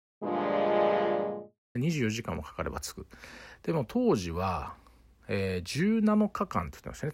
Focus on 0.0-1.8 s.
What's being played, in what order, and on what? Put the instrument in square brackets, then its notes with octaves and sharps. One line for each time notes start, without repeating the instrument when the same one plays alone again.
[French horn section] G2 A#2 D3 F3 G#3